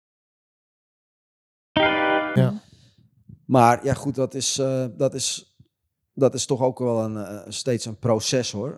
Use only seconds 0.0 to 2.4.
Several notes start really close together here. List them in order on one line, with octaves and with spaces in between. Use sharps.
D#4 G4 F5 B4 D5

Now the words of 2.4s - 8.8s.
Ja. Maar ja, goed, dat is, eh, dat is, dat is toch ook wel een, eh, steeds een proces hoor.